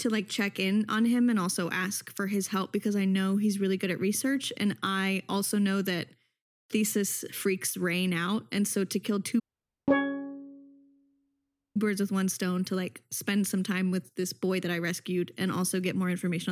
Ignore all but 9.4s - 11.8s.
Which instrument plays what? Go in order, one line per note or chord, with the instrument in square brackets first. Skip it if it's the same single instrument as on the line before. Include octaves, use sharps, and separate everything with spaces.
[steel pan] C#4 C#5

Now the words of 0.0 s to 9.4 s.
to like check in on him and also ask for his help because I know he's really good at research, and I also know that thesis freaks Raine out, and so to kill two